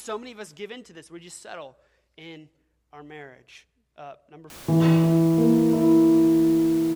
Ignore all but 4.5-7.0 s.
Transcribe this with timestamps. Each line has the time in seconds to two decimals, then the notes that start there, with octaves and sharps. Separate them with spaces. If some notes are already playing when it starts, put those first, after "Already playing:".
4.68 E3
5.04 E4
5.38 A#3
5.73 E4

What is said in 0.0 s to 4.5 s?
so many of us give in to this. We just settle in our marriage. Uh, number